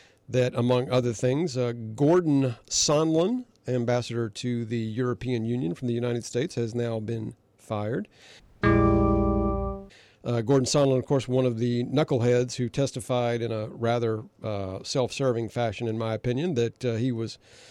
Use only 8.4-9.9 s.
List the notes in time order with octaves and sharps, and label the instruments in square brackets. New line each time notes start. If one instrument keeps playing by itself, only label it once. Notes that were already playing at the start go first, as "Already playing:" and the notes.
[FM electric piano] A#1 E2 D6 [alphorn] G3 [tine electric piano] G#3 [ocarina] E4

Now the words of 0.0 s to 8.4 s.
that, among other things, uh, Gordon Sondland, ambassador to the European Union from the United States, has now been fired.